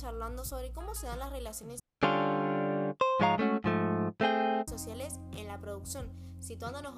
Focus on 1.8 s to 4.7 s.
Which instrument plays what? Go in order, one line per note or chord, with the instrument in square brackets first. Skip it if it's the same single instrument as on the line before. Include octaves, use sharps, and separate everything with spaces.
[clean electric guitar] D3 G3 C#4 D4 F4
C5
G#2 F3 G#3 C#5 F5 A#5
G#3 A3 C#4 F#4
G#2 F3 A3
A3 C4 G#4 G5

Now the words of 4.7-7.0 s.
sociales en la producción, situándonos